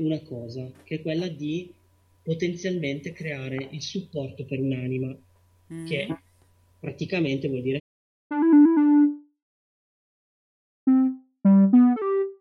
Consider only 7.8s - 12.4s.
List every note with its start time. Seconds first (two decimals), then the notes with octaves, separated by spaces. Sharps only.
8.31 D4
8.42 E4
8.53 D4
8.65 E4
8.77 D4
10.87 C4
11.45 G3
11.73 B3
11.96 A4
12.02 G4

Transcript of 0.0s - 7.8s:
una cosa, che è quella di potenzialmente creare il supporto per un'anima, Mm. che praticamente vuol dire